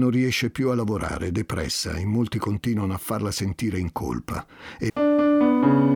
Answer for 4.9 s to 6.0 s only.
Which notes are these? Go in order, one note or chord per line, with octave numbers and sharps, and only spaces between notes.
D4
D4
B3
C#3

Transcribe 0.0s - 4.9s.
non riesce più a lavorare, depressa, in molti continuano a farla sentire in colpa e